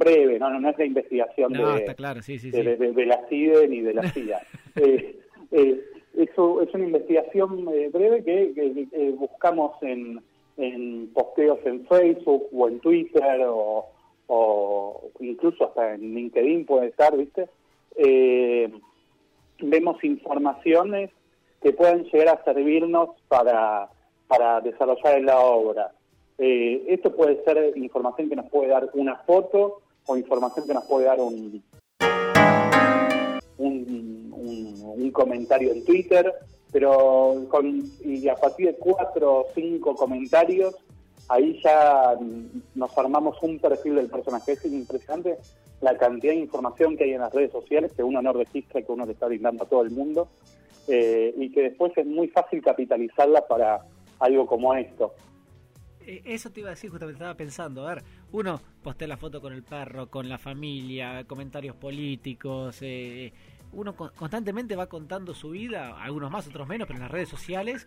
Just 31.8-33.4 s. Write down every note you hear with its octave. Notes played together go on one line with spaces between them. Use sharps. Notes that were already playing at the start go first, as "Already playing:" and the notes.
F#3 G#4 A#4 D5
A2 E3 G#3 D4 E4 F#4
C4 C#4 D#4 G#4 C#5
D5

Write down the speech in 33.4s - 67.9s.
un, comentario en Twitter, pero con, y a partir de cuatro o cinco comentarios, ahí ya nos armamos un perfil del personaje. Es impresionante la cantidad de información que hay en las redes sociales que uno no registra, que uno le está brindando a todo el mundo, eh, y que después es muy fácil capitalizarla para algo como esto. Eh, eso te iba a decir, justamente estaba pensando, a ver, uno postea la foto con el perro, con la familia, comentarios políticos, eh, uno constantemente va contando su vida, algunos más, otros menos, pero en las redes sociales,